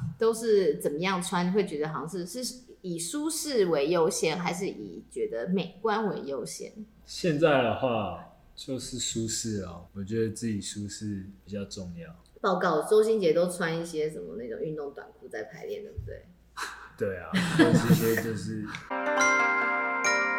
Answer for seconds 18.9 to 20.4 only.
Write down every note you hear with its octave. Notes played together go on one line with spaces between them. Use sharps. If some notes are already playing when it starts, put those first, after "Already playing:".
Already playing: G3 A#3 C4
D4
C4 C6 F6 C7
A#3
A#3
G3 F6 A#6 D7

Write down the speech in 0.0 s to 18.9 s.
都是怎么样穿？会觉得好像是是以舒适为优先，还是以觉得美观为优先？现在的话。就是舒适哦，我觉得自己舒适比较重要。报告，周星杰都穿一些什么那种运动短裤在排练，对不对？对啊，这些就是